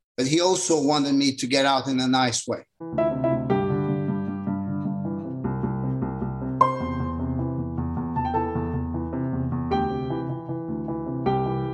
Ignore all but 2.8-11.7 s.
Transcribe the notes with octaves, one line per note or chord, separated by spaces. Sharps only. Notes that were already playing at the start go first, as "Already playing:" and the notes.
Already playing: E3
D2
E4 E5
C3
E4 E5
D2
G2 G4 G5
D3
G2
G2
G2
G2
D3
G2
E3
C3
C2
C2
C3
C2
C2
C3
C3 C5 C6
E2
E2
C3
E3
E2
E2
E2
E2 A5
G5
E3 A4 A5
E2
E2
E3
C3
E2
E2
D2 G4 G5
C3
E3
E3
E3
D2
E3
C3
C2 G4 G5
E3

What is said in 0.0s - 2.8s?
but he also wanted me to get out in a nice way.